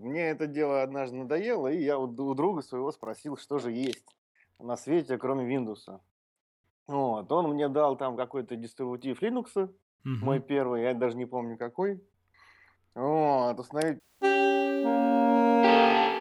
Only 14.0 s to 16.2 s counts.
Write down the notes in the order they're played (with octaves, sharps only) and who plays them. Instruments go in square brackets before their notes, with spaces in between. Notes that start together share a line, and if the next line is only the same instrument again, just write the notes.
[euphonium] C#4 [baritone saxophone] G4
[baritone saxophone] A#3
[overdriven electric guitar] G4 A4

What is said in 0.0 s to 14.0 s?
Мне это дело однажды надоело, и я у друга своего спросил, что же есть на свете, кроме Windows. Вот. Он мне дал там какой-то дистрибутив Linux, Мой Мгм. первый, я даже не помню какой. Вот, установить